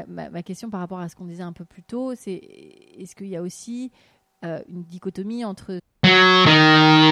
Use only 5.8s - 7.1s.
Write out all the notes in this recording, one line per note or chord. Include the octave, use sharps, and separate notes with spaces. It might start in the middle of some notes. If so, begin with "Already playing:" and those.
F#3
D#3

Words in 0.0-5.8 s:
ma- ma question par rapport à ce qu'on disait un peu plus tôt, c'est est-ce qu'il y a aussi euh, une dichotomie entre